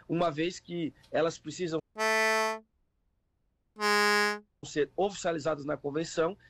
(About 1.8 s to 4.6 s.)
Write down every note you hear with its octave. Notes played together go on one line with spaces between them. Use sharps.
A3
G#3